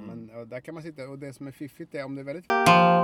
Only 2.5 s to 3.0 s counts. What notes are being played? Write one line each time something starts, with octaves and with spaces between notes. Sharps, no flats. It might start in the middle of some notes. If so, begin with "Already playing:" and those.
Already playing: A#3 G4
F3